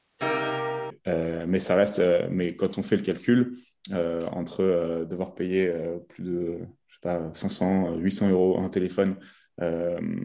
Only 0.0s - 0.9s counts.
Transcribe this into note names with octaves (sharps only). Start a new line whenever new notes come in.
C3 G3 A#3 D#4 G4 A#4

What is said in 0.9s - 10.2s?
euh, mais ça reste, mais quand on fait le calcul entre devoir payer plus de, je sais pas, 500, 800 euros un téléphone